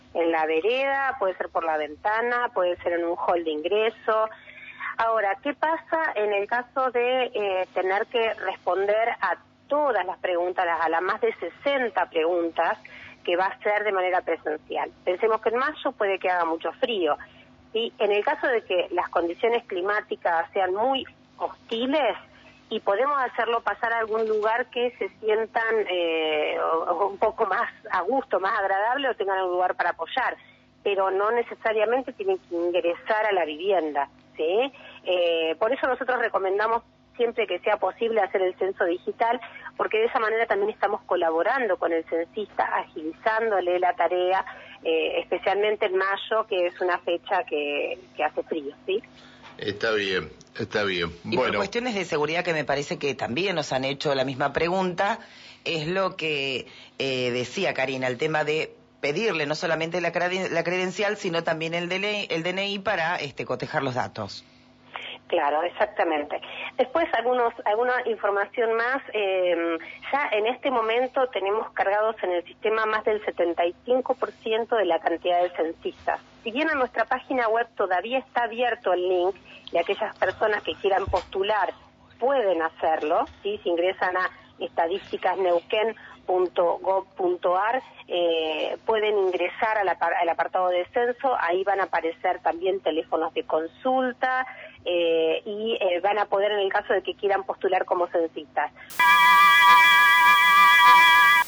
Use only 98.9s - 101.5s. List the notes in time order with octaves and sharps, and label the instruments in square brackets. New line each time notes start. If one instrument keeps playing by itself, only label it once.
[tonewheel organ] B5 D6 G#6